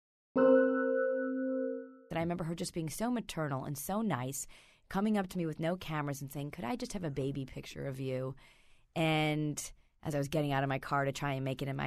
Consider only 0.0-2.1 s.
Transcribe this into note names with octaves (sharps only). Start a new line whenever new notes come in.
C4 A#4 C5 E6 F#6